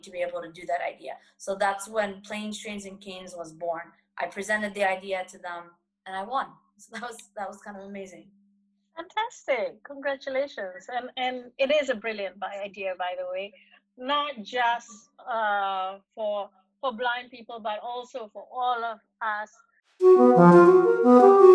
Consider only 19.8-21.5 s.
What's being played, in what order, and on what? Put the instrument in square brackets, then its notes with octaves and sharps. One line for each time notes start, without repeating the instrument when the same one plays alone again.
[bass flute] F#4
B3
F3
F4
F#4
A#4
B3
G4
F#4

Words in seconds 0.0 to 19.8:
to be able to do that idea. So that's when Planes, Trains, and Canes was born. I presented the idea to them and I won. So that was that was kind of amazing. Fantastic! Congratulations! And and it is a brilliant idea, by the way, not just uh, for for blind people, but also for all of us